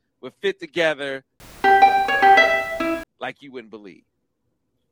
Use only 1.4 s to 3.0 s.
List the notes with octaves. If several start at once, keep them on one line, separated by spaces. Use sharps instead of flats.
G4
G5
C#5
G4
E5
E4